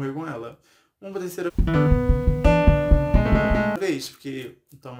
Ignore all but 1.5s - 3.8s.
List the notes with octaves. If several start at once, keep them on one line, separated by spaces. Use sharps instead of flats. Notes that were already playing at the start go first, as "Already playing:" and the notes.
F#3
E3
D3 B3
B2
C#3
D3
E3 D4
D3
C#3
B2 G#3
A3
C#3 G#3
A3
B2 G#3